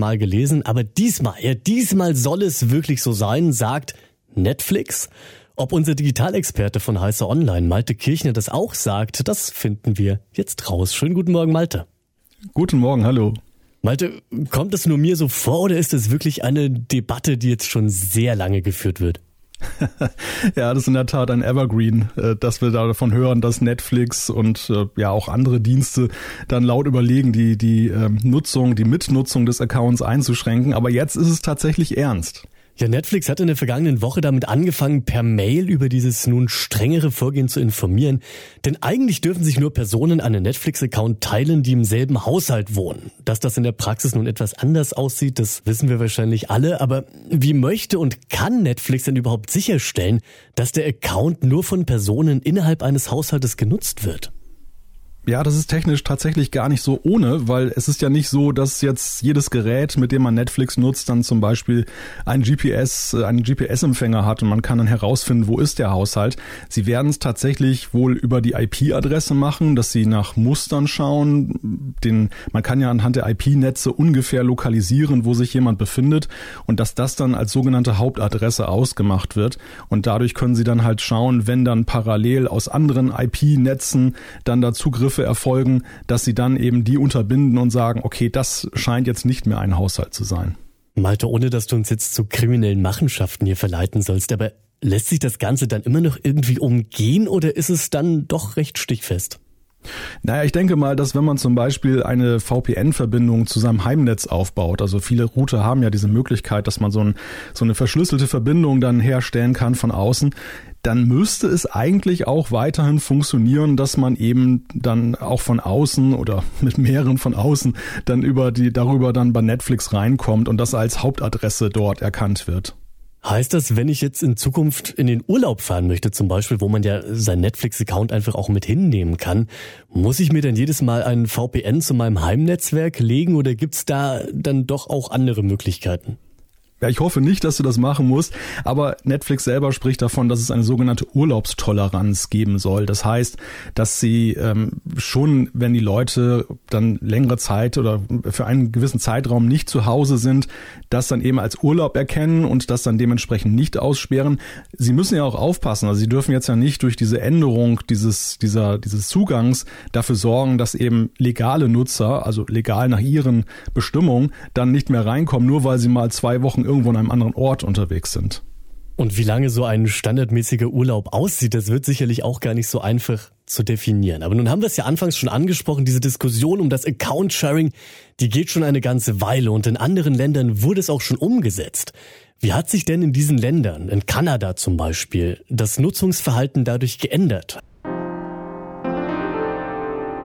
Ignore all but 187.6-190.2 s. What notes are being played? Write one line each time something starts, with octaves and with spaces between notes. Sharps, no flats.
C2 C3 F3 D#4
A1 A2 F3 C4
D4
D#4
G4
A4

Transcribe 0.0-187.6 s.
Mal gelesen, aber diesmal, ja diesmal soll es wirklich so sein, sagt Netflix. Ob unser Digitalexperte von Heiße Online, Malte Kirchner, das auch sagt, das finden wir jetzt raus. Schönen guten Morgen, Malte. Guten Morgen, hallo. Malte, kommt es nur mir so vor oder ist es wirklich eine Debatte, die jetzt schon sehr lange geführt wird? ja, das ist in der Tat ein Evergreen, äh, dass wir davon hören, dass Netflix und äh, ja auch andere Dienste dann laut überlegen, die, die ähm, Nutzung, die Mitnutzung des Accounts einzuschränken. Aber jetzt ist es tatsächlich ernst. Ja, Netflix hat in der vergangenen Woche damit angefangen, per Mail über dieses nun strengere Vorgehen zu informieren. Denn eigentlich dürfen sich nur Personen einen Netflix-Account teilen, die im selben Haushalt wohnen. Dass das in der Praxis nun etwas anders aussieht, das wissen wir wahrscheinlich alle. Aber wie möchte und kann Netflix denn überhaupt sicherstellen, dass der Account nur von Personen innerhalb eines Haushaltes genutzt wird? Ja, das ist technisch tatsächlich gar nicht so ohne, weil es ist ja nicht so, dass jetzt jedes Gerät, mit dem man Netflix nutzt, dann zum Beispiel ein GPS, äh, einen GPS-Empfänger hat und man kann dann herausfinden, wo ist der Haushalt. Sie werden es tatsächlich wohl über die IP-Adresse machen, dass sie nach Mustern schauen. Den, man kann ja anhand der IP-Netze ungefähr lokalisieren, wo sich jemand befindet und dass das dann als sogenannte Hauptadresse ausgemacht wird. Und dadurch können sie dann halt schauen, wenn dann parallel aus anderen IP-Netzen dann da Zugriff Zugriffe erfolgen, dass sie dann eben die unterbinden und sagen, okay, das scheint jetzt nicht mehr ein Haushalt zu sein. Malte, ohne dass du uns jetzt zu kriminellen Machenschaften hier verleiten sollst, aber lässt sich das Ganze dann immer noch irgendwie umgehen oder ist es dann doch recht stichfest? Naja, ich denke mal, dass wenn man zum Beispiel eine VPN-Verbindung zu seinem Heimnetz aufbaut, also viele Router haben ja diese Möglichkeit, dass man so, ein, so eine verschlüsselte Verbindung dann herstellen kann von außen, dann müsste es eigentlich auch weiterhin funktionieren, dass man eben dann auch von außen oder mit mehreren von außen dann über die, darüber dann bei Netflix reinkommt und das als Hauptadresse dort erkannt wird. Heißt das, wenn ich jetzt in Zukunft in den Urlaub fahren möchte, zum Beispiel, wo man ja seinen Netflix-Account einfach auch mit hinnehmen kann, muss ich mir dann jedes Mal einen VPN zu meinem Heimnetzwerk legen oder gibt's da dann doch auch andere Möglichkeiten? Ja, ich hoffe nicht, dass du das machen musst, aber Netflix selber spricht davon, dass es eine sogenannte Urlaubstoleranz geben soll. Das heißt, dass sie ähm, schon, wenn die Leute dann längere Zeit oder für einen gewissen Zeitraum nicht zu Hause sind, das dann eben als Urlaub erkennen und das dann dementsprechend nicht aussperren. Sie müssen ja auch aufpassen, also sie dürfen jetzt ja nicht durch diese Änderung dieses, dieser, dieses Zugangs dafür sorgen, dass eben legale Nutzer, also legal nach ihren Bestimmungen, dann nicht mehr reinkommen, nur weil sie mal zwei Wochen irgendwo an einem anderen Ort unterwegs sind. Und wie lange so ein standardmäßiger Urlaub aussieht, das wird sicherlich auch gar nicht so einfach zu definieren. Aber nun haben wir es ja anfangs schon angesprochen, diese Diskussion um das Account-Sharing, die geht schon eine ganze Weile und in anderen Ländern wurde es auch schon umgesetzt. Wie hat sich denn in diesen Ländern, in Kanada zum Beispiel, das Nutzungsverhalten dadurch geändert?